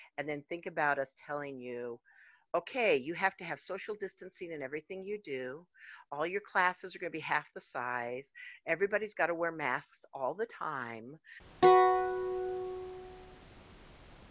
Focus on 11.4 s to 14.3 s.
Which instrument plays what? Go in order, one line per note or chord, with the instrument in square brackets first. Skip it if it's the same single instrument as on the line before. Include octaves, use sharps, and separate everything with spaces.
[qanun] F#4 B4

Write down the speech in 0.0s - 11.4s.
and then think about us telling you, okay, you have to have social distancing in everything you do. All your classes are going to be half the size. Everybody's got to wear masks all the time.